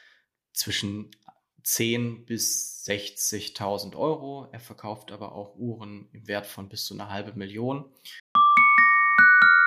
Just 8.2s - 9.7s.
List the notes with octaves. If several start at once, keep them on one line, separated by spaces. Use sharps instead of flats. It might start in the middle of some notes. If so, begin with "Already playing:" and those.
D6
C#7
A#6
F#6
F6